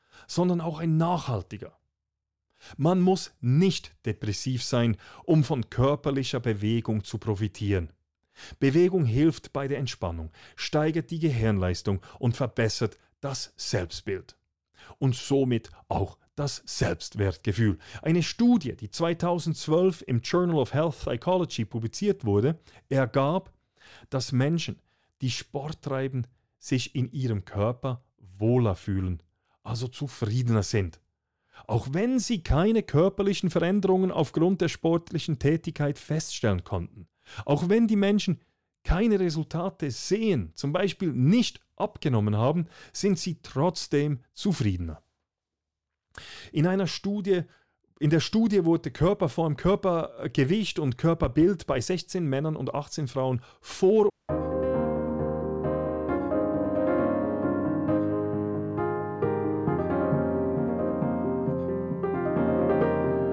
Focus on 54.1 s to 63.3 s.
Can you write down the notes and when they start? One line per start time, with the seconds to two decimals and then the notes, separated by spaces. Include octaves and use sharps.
54.29 D#2 C4 D#4
54.40 C4
54.51 G3 C4
54.63 C4
54.74 D#2 A#3
54.85 C4
54.96 D#3 C4
55.08 A#3
55.19 D#2 C4
55.41 G3 C4
55.64 D#2 C4 D#4
55.86 D#3
56.08 G2 C#4 F4
56.20 C#4 F4
56.31 G#3 C4 D#4
56.42 C4
56.53 G2 C4
56.64 C4
56.75 D#3 C4 D#4
56.87 C#4 F4
56.98 G2 A#3 C#4
57.21 G#3
57.42 G2 C#4 F4
57.65 D#3
57.88 G#2 C4 D#4
58.10 G#3
58.33 G#2
58.55 D#3
58.77 G#2 F4 G#4
59.00 G#3
59.22 G#2 G4 A#4
59.44 D#3
59.67 F2 F4 G#4
59.78 D#4 G4
59.89 G3 C#4 F4
60.00 C4 D#4
60.12 F2 A#3 C#4
60.34 C3
60.56 F2 A#3
60.68 A#3 C#4
60.79 G3 C4 D#4
60.90 C4
61.02 F2 A#3
61.24 C3
61.46 F2 C4
61.68 G3
61.91 F2
62.03 G4
62.13 C3 F4
62.25 D#4
62.36 F2 A#3 C#4
62.47 C4 D#4
62.58 G3 C#4 F4
62.69 D#4 G4
62.81 F2 G4 A#4
63.04 C3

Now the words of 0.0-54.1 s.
sondern auch ein nachhaltiger. Man muss nicht depressiv sein, um von körperlicher Bewegung zu profitieren. Bewegung hilft bei der Entspannung, steigert die Gehirnleistung und verbessert das Selbstbild und somit auch das Selbstwertgefühl. Eine Studie, die 2012 im Journal of Health Psychology publiziert wurde, ergab, dass Menschen, die Sport treiben, sich in ihrem Körper wohler fühlen, also zufriedener sind. Auch wenn sie keine körperlichen Veränderungen aufgrund der sportlichen Tätigkeit feststellen konnten. Auch wenn die Menschen keine Resultate sehen, zum Beispiel nicht abgenommen haben, sind sie trotzdem zufriedener. In einer Studie in der Studie wurde Körperform, Körpergewicht und Körperbild bei 16 Männern und 18 Frauen vor